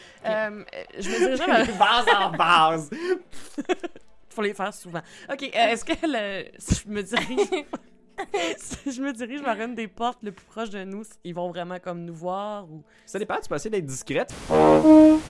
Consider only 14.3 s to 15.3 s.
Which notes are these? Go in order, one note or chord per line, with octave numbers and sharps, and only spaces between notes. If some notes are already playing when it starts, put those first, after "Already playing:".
D#2
D#4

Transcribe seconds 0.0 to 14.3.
Euh, je me dirigeais vers... vase en vase! faut les faire souvent. OK, euh, est-ce que le... si je me dirige... si je me dirige vers une des portes le plus proche de nous, ils vont vraiment comme nous voir ou... Ça dépend, tu peux essayer d'être discrète.